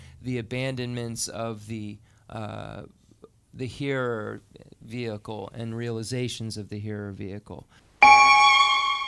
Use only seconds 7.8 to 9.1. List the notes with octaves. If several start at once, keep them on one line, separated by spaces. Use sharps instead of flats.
G#5 C#6 D7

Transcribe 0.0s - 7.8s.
the abandonments of the uh, the hearer vehicle and realizations of the hearer vehicle.